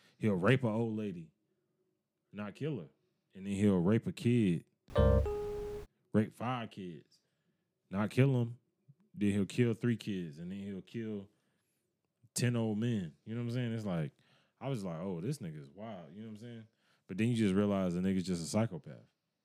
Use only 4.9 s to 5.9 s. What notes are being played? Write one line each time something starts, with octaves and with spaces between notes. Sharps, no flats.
C#2 G2 A#4 C5 D5
G#4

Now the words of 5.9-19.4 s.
rape five kids, not kill them. Then he'll kill three kids, and then he'll kill ten old men. You know what I'm saying? It's like I was like, oh, this nigga is wild. You know what I'm saying? But then you just realize the nigga's just a psychopath.